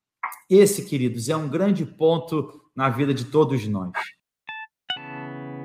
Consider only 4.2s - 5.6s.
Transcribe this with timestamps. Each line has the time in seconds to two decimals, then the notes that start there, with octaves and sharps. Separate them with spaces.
4.49 A5
4.90 F#5
4.96 C#3 E3 B3 A5